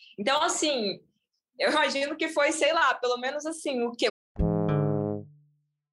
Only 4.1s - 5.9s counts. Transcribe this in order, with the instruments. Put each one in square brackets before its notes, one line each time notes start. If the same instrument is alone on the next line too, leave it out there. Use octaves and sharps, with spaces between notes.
[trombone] G#2 [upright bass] E3
[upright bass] D3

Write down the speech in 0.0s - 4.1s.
Então, assim, eu imagino que foi, sei lá, pelo menos assim, o quê?